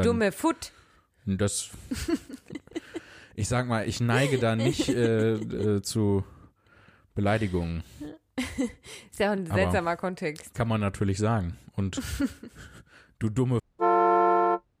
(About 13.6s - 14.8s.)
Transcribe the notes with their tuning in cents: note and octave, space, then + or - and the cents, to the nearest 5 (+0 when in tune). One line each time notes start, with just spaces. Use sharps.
F#3 +25 F4 +0 A4 +30